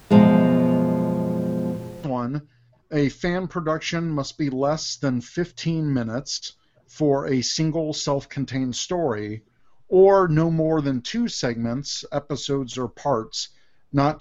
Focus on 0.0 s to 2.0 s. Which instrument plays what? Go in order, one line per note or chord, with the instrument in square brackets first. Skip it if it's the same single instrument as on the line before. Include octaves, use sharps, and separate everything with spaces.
[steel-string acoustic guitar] F#2 B2 F3 G#3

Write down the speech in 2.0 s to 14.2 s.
one, a fan production must be less than 15 minutes for a single self-contained story, or no more than two segments, episodes, or parts, not